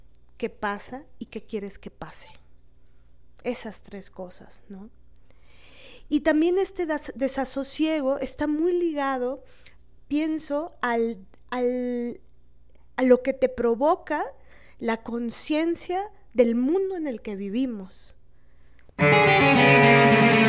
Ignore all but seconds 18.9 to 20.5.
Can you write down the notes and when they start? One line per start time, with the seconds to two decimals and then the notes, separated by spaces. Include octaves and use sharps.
18.99 D3
19.13 G#4
19.27 G4
19.41 C#4
19.55 C#3 B3
19.83 A#3
20.12 A3
20.22 A#3
20.33 A3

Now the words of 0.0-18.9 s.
¿Qué pasa? ¿Y qué quieres que pase? Esas tres cosas, ¿no? Y también este desasosiego está muy ligado, pienso, al a lo que te provoca la conciencia del mundo en el que vivimos.